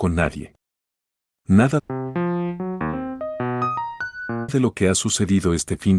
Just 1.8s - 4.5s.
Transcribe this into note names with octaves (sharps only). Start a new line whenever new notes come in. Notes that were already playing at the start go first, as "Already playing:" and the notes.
C3
F3
F#3
D#2
C4
D#5
B2
D#6
A#5
F#6
A#2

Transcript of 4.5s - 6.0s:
de lo que ha sucedido este fin